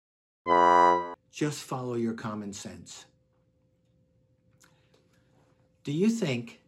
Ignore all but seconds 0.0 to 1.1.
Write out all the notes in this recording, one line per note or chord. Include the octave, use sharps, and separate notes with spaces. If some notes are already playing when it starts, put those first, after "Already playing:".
F2 B5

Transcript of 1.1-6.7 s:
Just follow your common sense. Do you think